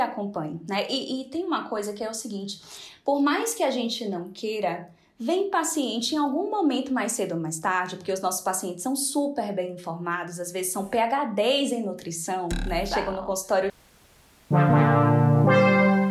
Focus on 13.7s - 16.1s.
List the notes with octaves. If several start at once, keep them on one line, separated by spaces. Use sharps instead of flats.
D3 F3
A#2 D3
G3 C5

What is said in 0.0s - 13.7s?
acompanhe, né? E, e tem uma coisa que é o seguinte, por mais que a gente não queira, vem paciente em algum momento mais cedo ou mais tarde, porque os nossos pacientes são super bem informados, às vezes são PhDs em nutrição, né? Tá. Chegam no consultório